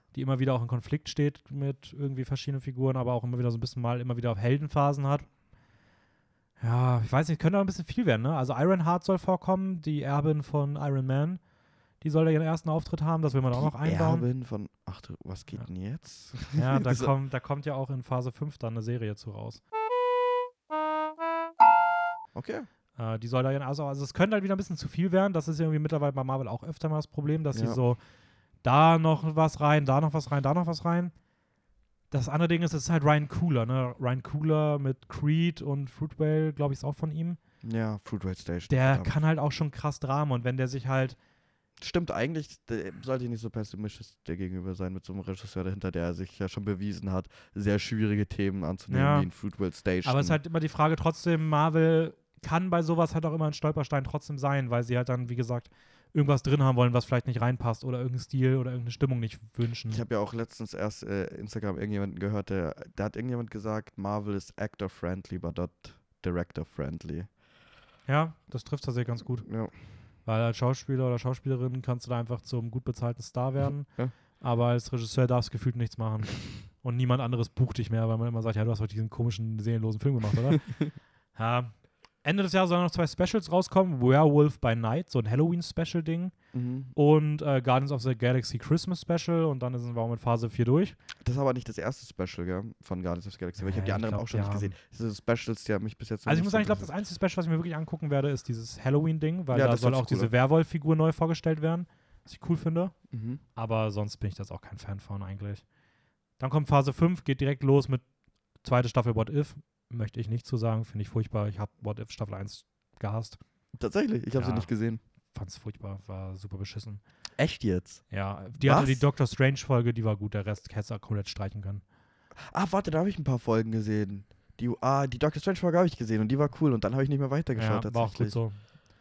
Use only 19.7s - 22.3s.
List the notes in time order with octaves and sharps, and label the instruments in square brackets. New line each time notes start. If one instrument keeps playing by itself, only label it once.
[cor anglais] A4
B4
D#4
E4
[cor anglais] F5 [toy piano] A5 A#5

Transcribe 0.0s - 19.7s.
die immer wieder auch in Konflikt steht mit irgendwie verschiedenen Figuren, aber auch immer wieder so ein bisschen mal immer wieder auf Heldenphasen hat. Ja, ich weiß nicht, könnte auch ein bisschen viel werden, ne? Also Ironheart soll vorkommen, die Erbin von Iron Man. Die soll da ihren ersten Auftritt haben, das will man auch noch die einbauen. Erbin von, ach du, was geht Ja. denn jetzt? Ja, da, kommt, da kommt ja auch in Phase 5 dann eine Serie zu raus.